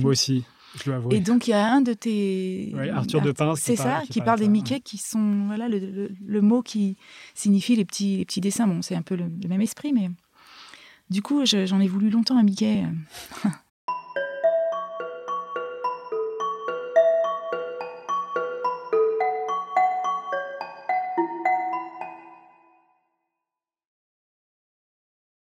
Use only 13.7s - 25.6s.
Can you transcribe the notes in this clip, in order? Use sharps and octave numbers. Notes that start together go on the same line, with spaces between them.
B5
C#5
E5
C#6
B4
C#6
B4
B5
A4
C#6
B4
E5
C#6
B4
A5
C#6
B4
B5
A4
F#5
C#6
F#5
C#6
C#5
A5
F#5
E4
F#5
B5
A5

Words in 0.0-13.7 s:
Moi aussi, je dois avouer. Et donc il y a un de tes Ouais, Arthur de Pince c'est ça, qui qui, parle parle de des Mickey qui sont voilà le, le- le mot qui signifie les petits les petits dessins. Bon, c'est un peu le, le même esprit, mais du coup je- j'en ai voulu longtemps un Mickey.